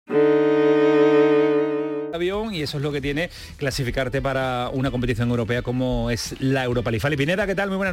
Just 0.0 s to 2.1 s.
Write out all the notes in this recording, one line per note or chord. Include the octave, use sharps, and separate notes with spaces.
D3 D#4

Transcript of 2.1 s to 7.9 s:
avión, y eso es lo que tiene clasificarte para una competición europea como es la Europa League. Fali Pineda, ¿qué tal? Muy buenas